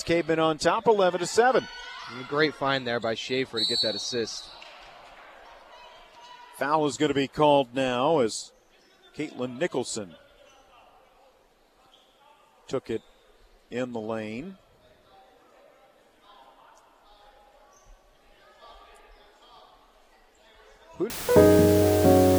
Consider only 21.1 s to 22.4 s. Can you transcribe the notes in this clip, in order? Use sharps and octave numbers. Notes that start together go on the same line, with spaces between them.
B4
F#2 D#4 G#4
F#2
F#3
F#2 C#4 F#4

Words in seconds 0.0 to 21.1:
Caveman on top, 11 to 7. Great find there by Schaefer to get that assist. Foul is going to be called now as Caitlin Nicholson took it in the lane. Who